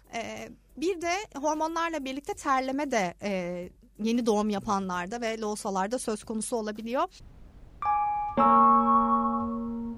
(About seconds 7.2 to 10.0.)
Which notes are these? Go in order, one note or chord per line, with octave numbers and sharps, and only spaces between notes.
G#5 D6
A#3 C#5 G#5 C#6 E6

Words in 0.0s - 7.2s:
Ee, bir de hormonlarla birlikte terleme de e, yeni doğum yapanlarda ve loğusalarda söz konusu olabiliyor.